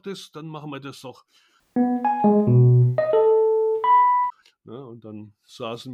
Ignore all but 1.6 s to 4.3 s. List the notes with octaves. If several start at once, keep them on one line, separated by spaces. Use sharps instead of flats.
B3
G#5
G#3
B2
D#5
A4
B5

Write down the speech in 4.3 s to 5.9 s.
Ja, und dann saßen